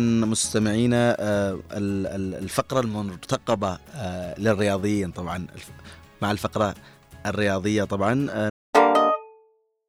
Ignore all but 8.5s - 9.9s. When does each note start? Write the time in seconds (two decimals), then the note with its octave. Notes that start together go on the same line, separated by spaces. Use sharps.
8.75 D3 G3 A#3 F5
8.95 D#5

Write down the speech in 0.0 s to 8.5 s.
مستمعينا آه، ال- ال- الفقرة المرتقبة آه، للرياضيين طبعا مع الفقرة الرياضية طبعا. آه،